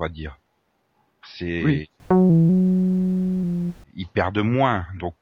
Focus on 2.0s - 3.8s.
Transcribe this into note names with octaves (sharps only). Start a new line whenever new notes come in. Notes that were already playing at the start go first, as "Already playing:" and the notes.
F#3
E3
F#3
F3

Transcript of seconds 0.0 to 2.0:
va dire. C'est Oui.